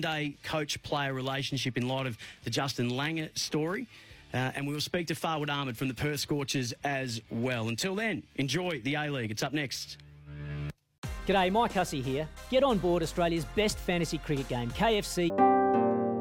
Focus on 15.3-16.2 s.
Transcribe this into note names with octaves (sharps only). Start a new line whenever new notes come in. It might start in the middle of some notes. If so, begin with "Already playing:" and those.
Already playing: G2
C4 G4
A#2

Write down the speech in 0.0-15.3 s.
day coach player relationship in light of the Justin Langer story. Uh, and we will speak to Fawad Ahmed from the Perth Scorchers as well. Until then, enjoy the A League. It's up next. G'day, Mike Hussey here. Get on board Australia's best fantasy cricket game, KFC